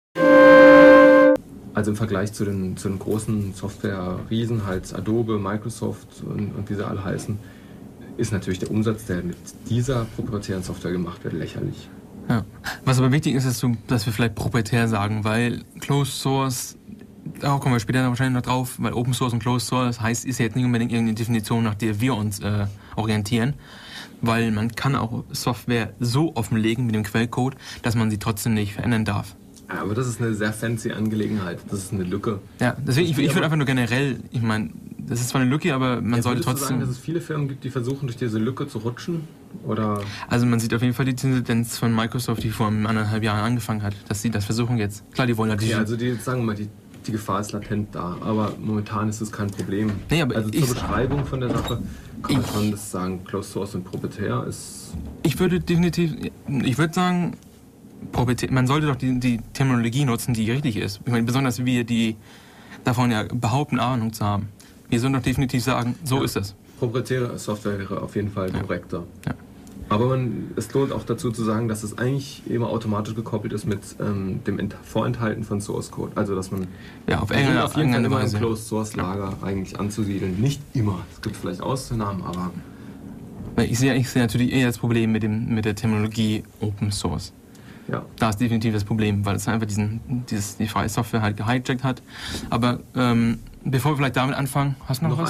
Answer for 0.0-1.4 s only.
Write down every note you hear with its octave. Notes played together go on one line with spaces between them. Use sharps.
D4 C5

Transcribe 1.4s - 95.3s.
Also im Vergleich zu den, zu den großen Software-Riesen, halt Adobe, Microsoft und, und wie sie alle heißen, ist natürlich der Umsatz, der mit dieser proprietären Software gemacht wird, lächerlich. Ja. Was aber wichtig ist, ist, dass wir vielleicht proprietär sagen, weil Closed Source, da kommen wir später wahrscheinlich noch drauf, weil Open Source und Closed Source heißt, ist ja jetzt nicht unbedingt irgendeine Definition, nach der wir uns äh, orientieren, weil man kann auch Software so offenlegen mit dem Quellcode, dass man sie trotzdem nicht verändern darf. Ja, aber das ist eine sehr fancy Angelegenheit. Das ist eine Lücke. Ja, deswegen, ich, ich würde einfach nur generell, ich meine, das ist zwar eine Lücke, aber man Jetzt sollte würdest du sagen, trotzdem. dass es viele Firmen gibt, die versuchen, durch diese Lücke zu rutschen? Oder Also man sieht auf jeden Fall die Tendenz von Microsoft, die vor anderthalb Jahren angefangen hat, dass sie das versuchen jetzt. Klar, die wollen natürlich. Ja, also die, sagen wir mal, die, die Gefahr ist latent da, aber momentan ist es kein Problem. Nee, aber also zur Beschreibung von der Sache kann man schon das sagen, Closed Source und proprietär ist. Ich würde definitiv, ich würde sagen, man sollte doch die, die Terminologie nutzen, die richtig ist. Ich meine, besonders wir, die davon ja behaupten, Ahnung zu haben. Wir sollen doch definitiv sagen, so Ja. ist es. Proprietäre Software wäre auf jeden Fall Ja. korrekter. Ja. Aber man, es lohnt auch dazu zu sagen, dass es eigentlich immer automatisch gekoppelt ist mit ähm, dem Ent Vorenthalten von Source Code. Also dass man Ja, auf irgendeine, auf jeden Fall immer im Weise. Closed Source Lager eigentlich anzusiedeln. Nicht immer. Es gibt vielleicht Ausnahmen, aber Ich sehe, ich sehe natürlich eher das Problem mit, dem, mit der Terminologie Open Source. Ja. Da ist definitiv das Problem, weil es einfach diesen, dieses, die freie Software halt gehijackt hat. Aber ähm, bevor wir vielleicht damit anfangen, hast du noch, Noch was?